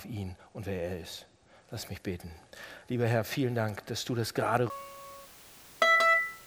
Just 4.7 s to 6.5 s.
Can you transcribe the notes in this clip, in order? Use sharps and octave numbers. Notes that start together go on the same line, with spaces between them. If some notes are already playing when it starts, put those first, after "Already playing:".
Already playing: C#5
E5
E5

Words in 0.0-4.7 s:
ihn und wer er ist. Lass mich beten. Lieber Herr, vielen Dank, dass du das gerade